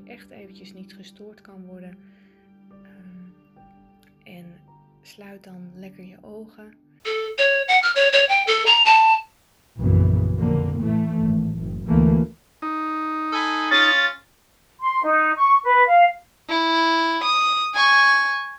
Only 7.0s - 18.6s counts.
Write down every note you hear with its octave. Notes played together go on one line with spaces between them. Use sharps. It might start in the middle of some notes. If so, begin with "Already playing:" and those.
A4
C#5
F#5
F6
C#5
C#5
G5
A4
A#5
A5
A#1 F#2 C#3 E3 B3
F2 D3 A#3
A2 E3 A3
G#1
F#1
D2 E3 A3 A#3
D#4
A4 G#5 B5
C#4 F4 A6
C6
D#4
C#6
B4
F5
E4
D#6
G#5 C#6